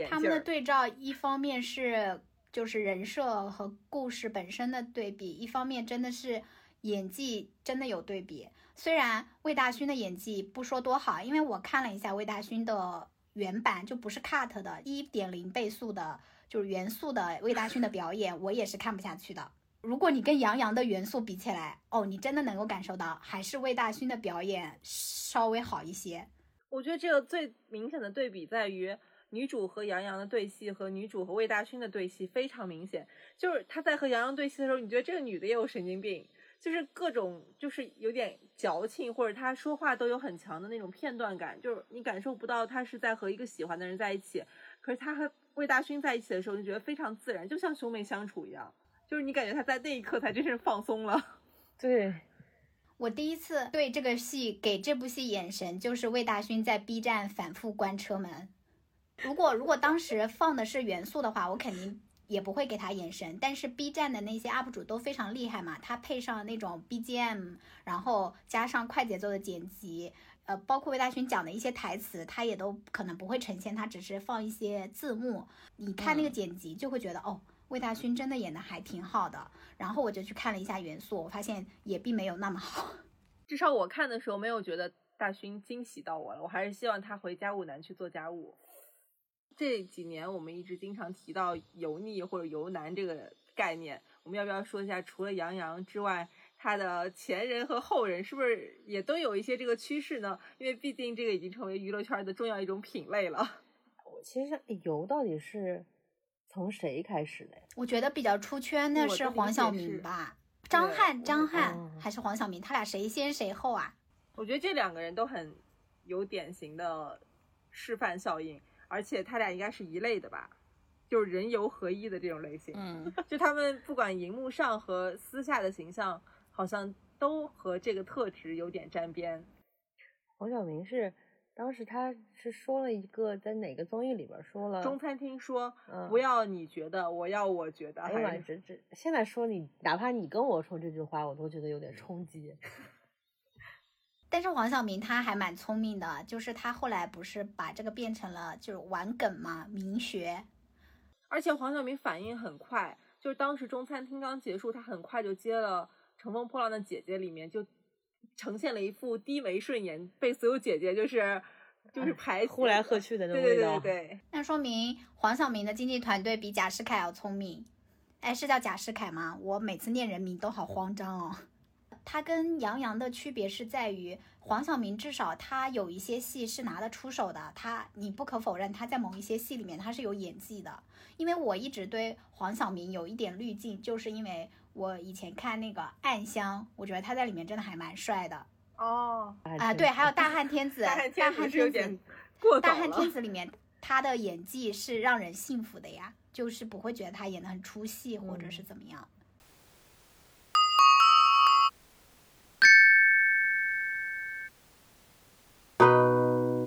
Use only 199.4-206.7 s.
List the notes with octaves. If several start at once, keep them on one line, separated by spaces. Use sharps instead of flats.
D#6
C#6
E6
D#6
G6 A6 C#7
B2 D#4 B4 D#5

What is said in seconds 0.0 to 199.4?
他们的对照，一方面是就是人设和故事本身的对比，一方面真的是演技真的有对比。虽然魏大勋的演技不说多好，因为我看了一下魏大勋的原版，就不是 cut 的，一点零倍速的，就是原速的魏大勋的表演，我也是看不下去的。如果你跟杨洋的元素比起来，哦，你真的能够感受到，还是魏大勋的表演稍微好一些。我觉得这个最明显的对比在于女主和杨洋的对戏和女主和魏大勋的对戏非常明显。就是她在和杨洋对戏的时候，你觉得这个女的也有神经病，就是各种就是有点矫情，或者他说话都有很强的那种片段感，就是你感受不到他是在和一个喜欢的人在一起。可是他和魏大勋在一起的时候，你觉得非常自然，就像兄妹相处一样。就是你感觉他在那一刻才真是放松了。对，我第一次对这个戏给这部戏眼神，就是魏大勋在 B 站反复关车门。如果如果当时放的是元素的话，我肯定也不会给他眼神。但是 B 站的那些 UP 主都非常厉害嘛，他配上那种 BGM，然后加上快节奏的剪辑，呃，包括魏大勋讲的一些台词，他也都可能不会呈现，他只是放一些字幕。你看那个剪辑就会觉得，哦，魏大勋真的演的还挺好的。然后我就去看了一下元素，我发现也并没有那么好。至少我看的时候没有觉得大勋惊喜到我了，我还是希望他回家务男去做家务。这几年我们一直经常提到油腻或者油男这个概念，我们要不要说一下，除了杨洋之外，他的前人和后人是不是也都有一些这个趋势呢？因为毕竟这个已经成为娱乐圈的重要一种品类了。我其实油到底是从谁开始的呀？我觉得比较出圈的是黄晓明吧，张翰，张翰哦还是黄晓明，他俩谁先谁后啊？我觉得这两个人都很有典型的示范效应，而且他俩应该是一类的吧，就是人游合一的这种类型。嗯， 就他们不管荧幕上和私下的形象，好像都和这个特质有点沾边。黄晓明是当时他是说了一个在哪个综艺里边说了中餐厅说嗯不要你觉得，我要我觉得，哎呀这这现在说你，哪怕你跟我说这句话，我都觉得有点冲击。但是黄晓明他还蛮聪明的，就是他后来不是把这个变成了就是玩梗嘛，明学。而且黄晓明反应很快，就是当时中餐厅刚结束，他很快就接了《乘风破浪的姐姐》里面，就呈现了一副低眉顺眼，被所有姐姐就是就是排呼来喝去的那对对对种味道。对对，那说明黄晓明的经纪团队比贾士凯要聪明。哎，是叫贾士凯吗？我每次念人名都好慌张哦。他跟杨洋的区别是在于，黄晓明至少他有一些戏是拿得出手的，他你不可否认他在某一些戏里面他是有演技的。因为我一直对黄晓明有一点滤镜，就是因为我以前看那个《暗香》，我觉得他在里面真的还蛮帅的哦，啊。对，还有《大汉天子》，大汉天子是有点子过早大汉天。子里面他的演技是让人信服的呀，就是不会觉得他演的很出戏或者是怎么样。